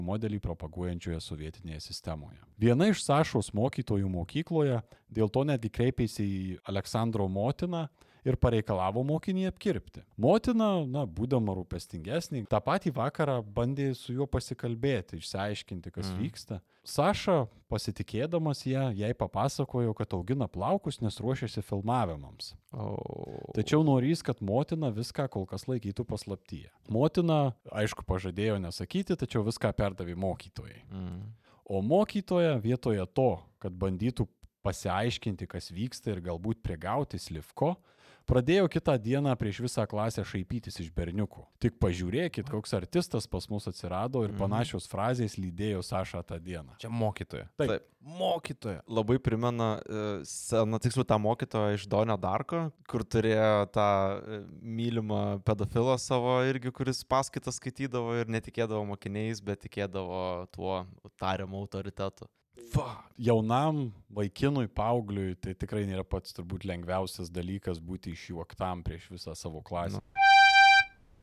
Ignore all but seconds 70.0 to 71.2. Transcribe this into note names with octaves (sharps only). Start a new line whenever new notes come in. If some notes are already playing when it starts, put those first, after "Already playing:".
G5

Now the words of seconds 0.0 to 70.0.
modelį propaguojančioje sovietinėje sistemoje. Viena iš Sašos mokytojų mokykloje dėl to netgi kreipėsi į Aleksandro motiną ir pareikalavo mokinį apkirpti. Motina, na, būdama rūpestingesnė, tą patį vakarą bandė su juo pasikalbėti, išsiaiškinti, kas mm. vyksta. Saša, pasitikėdamas ją, jai papasakojo, kad augina plaukus, nes ruošiasi filmavimams. O... Tačiau norys, kad motina viską kol kas laikytų paslaptyje. Motina, aišku, pažadėjo nesakyti, tačiau viską perdavė mokytojai. Mm. O mokytoja vietoje to, kad bandytų pasiaiškinti, kas vyksta ir galbūt prigauti slivko, pradėjo kitą dieną prieš visą klasę šaipytis iš berniukų. Tik pažiūrėkit, koks artistas pas mus atsirado ir Mhm. panašios frazės lydėjo Sašą tą dieną. Čia mokytoja. Taip. Taip. Mokytoja. Labai primena, e, seną tiksliau tą mokytoją iš Donio Darko, kur turėjo tą e, mylimą pedofilą savo irgi, kuris paskaitas skaitydavo ir netikėdavo mokiniais, bet tikėdavo tuo tariamu autoritetu. Va. Jaunam vaikinui, paaugliui, tai tikrai nėra pats turbūt lengviausias dalykas būti išjuoktam prieš visą savo klasę,